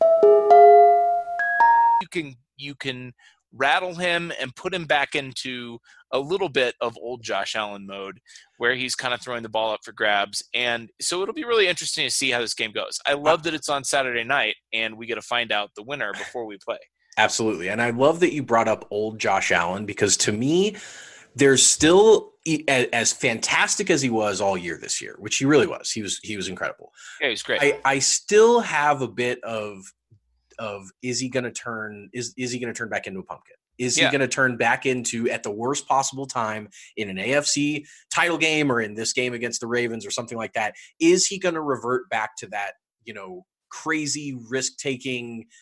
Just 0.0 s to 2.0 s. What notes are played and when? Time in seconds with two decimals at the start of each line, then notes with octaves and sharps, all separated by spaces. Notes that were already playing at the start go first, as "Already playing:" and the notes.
0.01 E5
0.23 G#4
0.50 F5
1.39 G#6
1.60 A#5